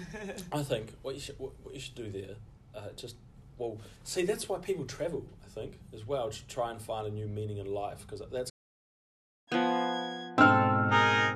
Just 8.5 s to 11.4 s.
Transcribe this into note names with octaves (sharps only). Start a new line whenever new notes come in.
F3 B3 G#6
G#2 B2 C4 A4 E6 F6
D#4 G#4 A#4